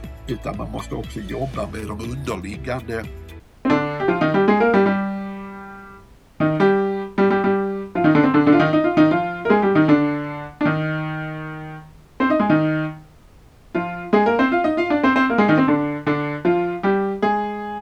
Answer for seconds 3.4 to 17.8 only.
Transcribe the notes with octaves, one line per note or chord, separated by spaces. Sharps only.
C4
D3 D4
G4
F3 F4
D#3 D#4
G3 G4
G#3 G#4
A#3 A#4
G3 G4
G3 G4
D#3 D#4
G3 G4
G3 G4
G3 G4
G3 G4
F3 F4
D#3 D#4
D3 D4
C4
D3 D4
D3 D4
F4
D#3 D#4
D#4
F4
D#3 D#4
F3 F4
A#4
G#3 G#4
G3 G4
D#3 D#4
D3 D4
D4
D#3 D#4
C4 C5
D#4 D#5
G#3 G#4
D#3 D#4
F3 F4
G#3 G#4
A#3 A#4
C4 C5
F4 F5
D#4 D#5
F4 F5
D4 D5
C4 C5
C4 C5
A#3 A#4
G#3 G#4
D#3 D#4
C4
D3 D4
D3 D4
F3 F4
G3 G4
G#3 G#4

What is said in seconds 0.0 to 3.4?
Utan man måste också jobba med de underliggande